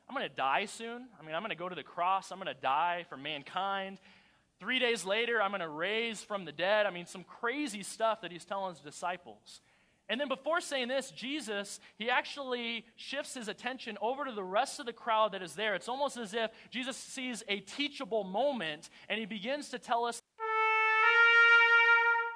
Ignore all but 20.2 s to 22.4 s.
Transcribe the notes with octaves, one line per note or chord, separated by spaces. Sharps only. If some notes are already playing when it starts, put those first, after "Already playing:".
A4
A#4